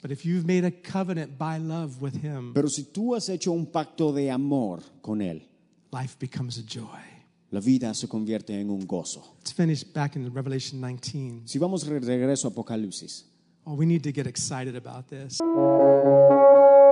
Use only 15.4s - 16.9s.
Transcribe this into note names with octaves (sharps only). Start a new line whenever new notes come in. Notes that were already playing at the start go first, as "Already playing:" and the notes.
Already playing: E4
C#3
C#3
C#3
C#4
C#4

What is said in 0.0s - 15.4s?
But if you've made a covenant by love with Him, Pero si tú has hecho un pacto de amor con Él, life becomes a joy. la vida se convierte en un gozo. Let's finish back in Revelation 19. Si vamos de regreso a Apocalipsis, Oh, we need to get excited about this.